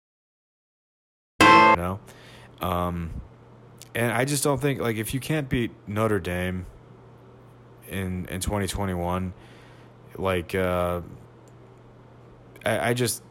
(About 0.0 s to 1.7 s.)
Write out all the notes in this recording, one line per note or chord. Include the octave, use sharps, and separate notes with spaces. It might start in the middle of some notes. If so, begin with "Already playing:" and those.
A2 C5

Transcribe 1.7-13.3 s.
know, um, and I just don't think like if you can't beat Notre Dame in in twenty twenty one, like. Uh, I, I just